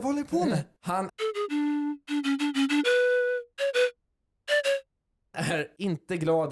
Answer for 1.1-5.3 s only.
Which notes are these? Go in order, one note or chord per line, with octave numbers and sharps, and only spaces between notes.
A4
G#4
D4
D4
C#4
D4
C#4
D4
B4
C#5
B4
D5
C#5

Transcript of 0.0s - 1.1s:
håller ni på med? Han